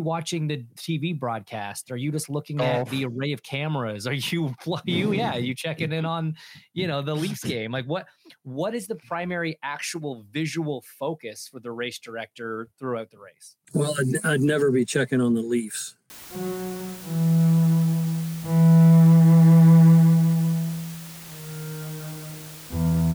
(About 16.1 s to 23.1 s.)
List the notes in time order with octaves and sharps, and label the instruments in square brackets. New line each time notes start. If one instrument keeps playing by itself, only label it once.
[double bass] F#3
E3
E3
D#3
E2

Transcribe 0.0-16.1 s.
watching the TV broadcast? Are you just looking at Oh. the array of cameras? Are you, are you, mm. yeah, are you checking in on, you know, the Leafs game? Like what, what is the primary actual visual focus for the race director throughout the race? Well, I'd, I'd never be checking on the Leafs.